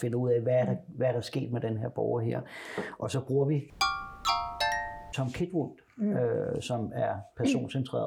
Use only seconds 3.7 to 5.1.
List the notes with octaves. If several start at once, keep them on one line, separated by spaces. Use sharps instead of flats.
G5 C#6 D6 F6
F5 G5 A#5 C#6 D#6 E6
D5 F5 A5 G6 A6
A#6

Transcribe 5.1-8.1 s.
Tom Kitwood, øh, som er personcentreret